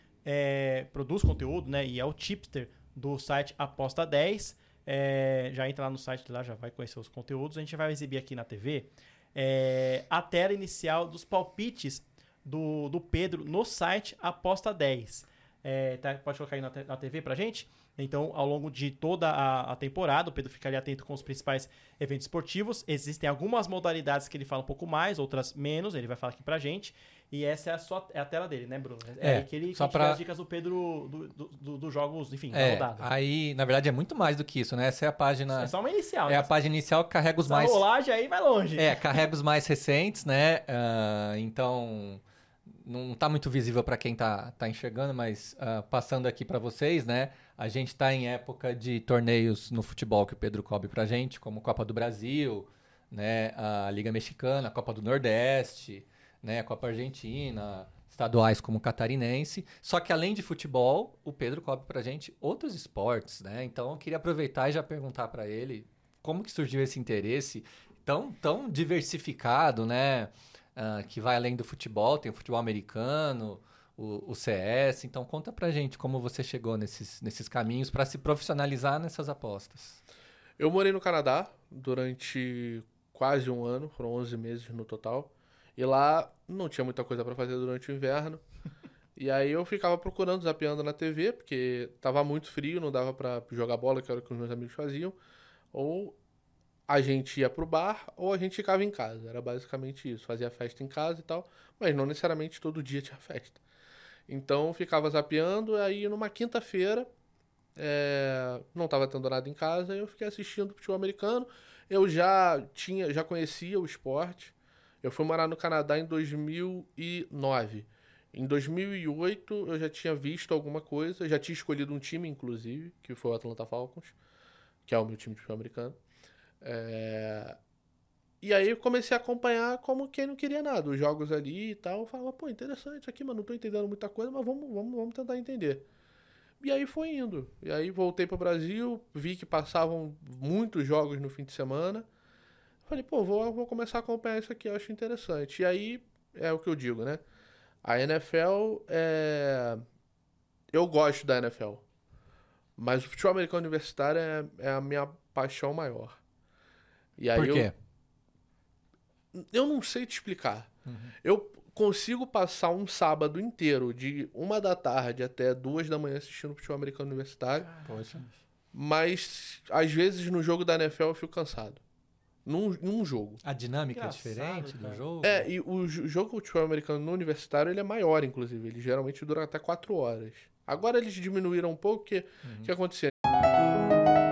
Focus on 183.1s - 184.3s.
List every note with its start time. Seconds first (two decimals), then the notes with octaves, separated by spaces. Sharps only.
183.24 C3 G#5
183.33 F#5
183.40 C3 E5
183.54 E3 F#5
183.74 G#3
183.90 D#3 D#5
184.06 D#3 F#5
184.16 E5